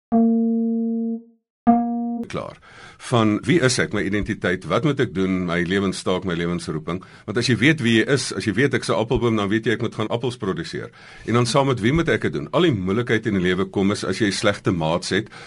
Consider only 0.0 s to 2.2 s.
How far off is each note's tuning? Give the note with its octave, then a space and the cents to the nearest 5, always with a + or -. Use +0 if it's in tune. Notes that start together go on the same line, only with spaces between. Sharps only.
A#3 -35
A#3 +20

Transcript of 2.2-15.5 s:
klaar. Van wie is ek, my identiteit, wat moet ek doen, my lewenstaak, my lewensroeping? Want as jy weet wie jy is, as jy weet ek's 'n appelboom, dan weet jy ek moet gaan appels produseer. En dan saam met wie moet ek dit doen? Al die moeilikheid in die lewe kom is as jy slegte maats het